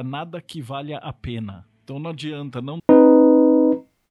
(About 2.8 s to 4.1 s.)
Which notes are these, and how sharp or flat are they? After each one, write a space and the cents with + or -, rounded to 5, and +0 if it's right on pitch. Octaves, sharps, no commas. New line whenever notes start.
C4 +20 D#4 +0 B4 +0